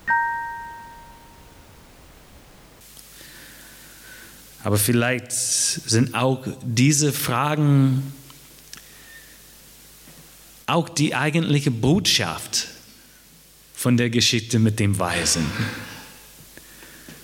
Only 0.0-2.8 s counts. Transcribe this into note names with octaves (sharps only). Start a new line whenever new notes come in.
A#5 G6 A#6